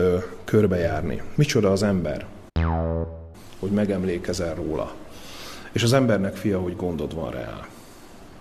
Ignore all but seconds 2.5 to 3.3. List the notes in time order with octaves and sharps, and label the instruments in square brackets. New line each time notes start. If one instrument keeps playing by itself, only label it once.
[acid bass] E2